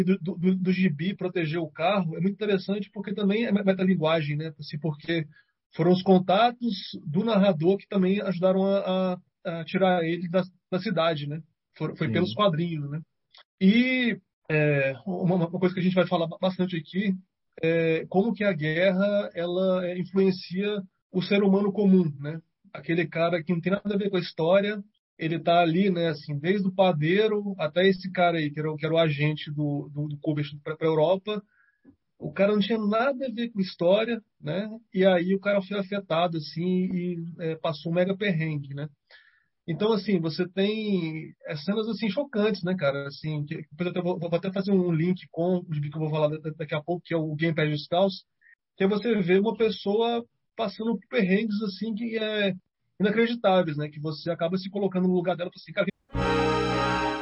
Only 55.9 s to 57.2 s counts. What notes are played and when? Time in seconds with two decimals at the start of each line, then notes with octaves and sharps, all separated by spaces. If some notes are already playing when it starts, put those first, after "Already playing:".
56.15 B1 C#4 D#4 G#4 A#4 G5 E6
56.71 C#4 D#4